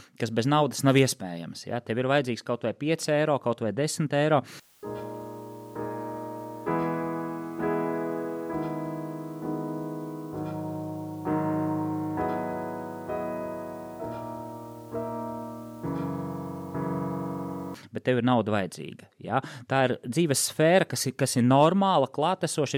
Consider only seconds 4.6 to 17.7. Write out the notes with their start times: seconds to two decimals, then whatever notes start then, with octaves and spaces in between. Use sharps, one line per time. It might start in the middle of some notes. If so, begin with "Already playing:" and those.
4.83 A#2 G#3 D#4 G#4
5.76 A#2 G#3 D#4 G#4
6.66 E3 G#3 B3 E4 G#4
7.58 E3 G#3 B3 E4 G#4
8.49 D#3 G#3 B3 E4
9.42 D#3 G#3 B3 E4
10.33 G#2 D#3 F#3
11.25 G#2 D#3 F#3
12.17 F#3 B3 E4 G#4 D#5
13.08 F#3 B3 E4 G#4 D#5
14.00 A#2 A#3 D#4 A#4 E5
14.91 A#2 A#3 D#4 A#4 E5
15.83 F#2 C#3 E3
16.74 F#2 C#3 E3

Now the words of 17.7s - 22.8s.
bet tev ir nauda vajadzīga. Ja? Tā ir dzīves sfēra, kas ir, kas ir normāla, klātesoša.